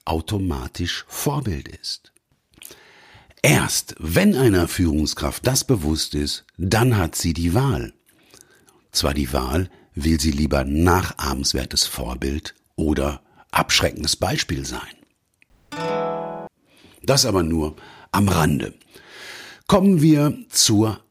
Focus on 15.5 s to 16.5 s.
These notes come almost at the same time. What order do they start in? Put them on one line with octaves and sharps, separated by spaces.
D4 E3 E4 F#3 G#3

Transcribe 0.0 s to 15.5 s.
automatisch Vorbild ist. Erst wenn einer Führungskraft das bewusst ist, dann hat sie die Wahl. Zwar die Wahl, will sie lieber nachahmenswertes Vorbild oder abschreckendes Beispiel sein.